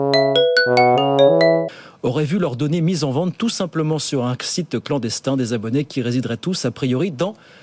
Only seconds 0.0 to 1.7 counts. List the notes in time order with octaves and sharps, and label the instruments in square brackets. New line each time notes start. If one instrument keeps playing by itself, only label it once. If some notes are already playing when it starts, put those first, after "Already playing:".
Already playing: [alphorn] C#3
[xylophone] E5
B4
F#6
[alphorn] B2
[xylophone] F#5
[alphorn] C#3 [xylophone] G#4
[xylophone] C#5
[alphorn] E3
[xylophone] E5